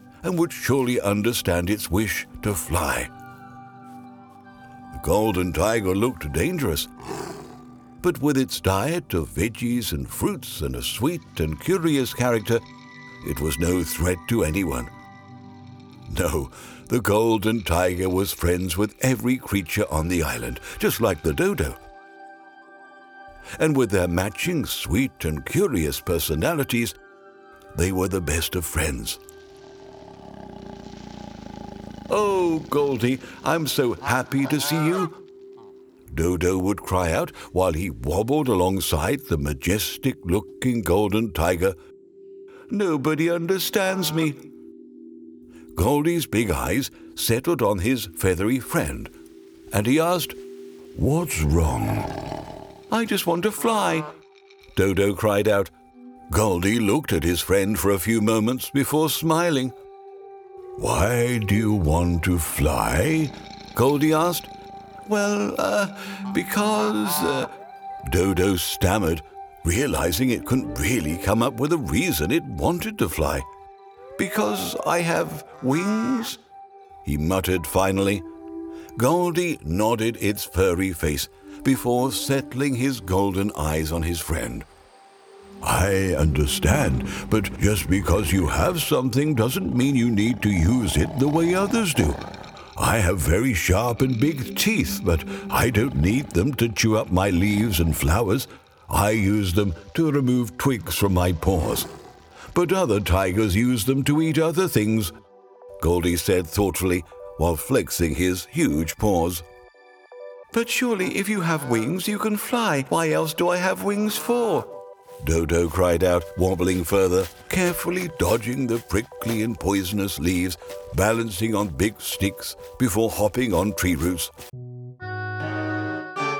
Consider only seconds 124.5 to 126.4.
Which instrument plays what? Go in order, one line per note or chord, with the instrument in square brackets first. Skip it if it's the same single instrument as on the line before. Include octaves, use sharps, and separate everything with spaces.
[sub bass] B2
[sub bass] G#2 [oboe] F#4
[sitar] D#2 D#3
[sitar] C#3 A3 G4 [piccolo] D6